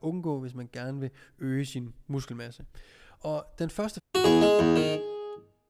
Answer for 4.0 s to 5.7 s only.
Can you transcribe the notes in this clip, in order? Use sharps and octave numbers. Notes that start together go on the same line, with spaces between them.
F#4
E2 G#4
G#3
E2
D#3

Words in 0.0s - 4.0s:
undgå, hvis man gerne vil øge sin muskelmasse. Og den første